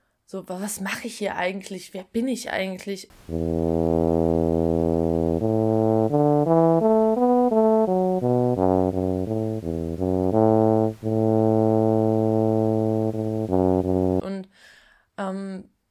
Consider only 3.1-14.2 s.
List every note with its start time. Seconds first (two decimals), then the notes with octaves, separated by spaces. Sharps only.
3.30 E2
5.41 A2
6.10 D3
6.46 E3
6.81 A3
7.16 B3
7.51 A3
7.87 F#3
8.22 B2
8.57 F#2
8.93 F#2
9.27 A2
9.62 E2
9.98 F#2
10.33 A2
11.03 A2
13.13 A2
13.49 F#2
13.84 F#2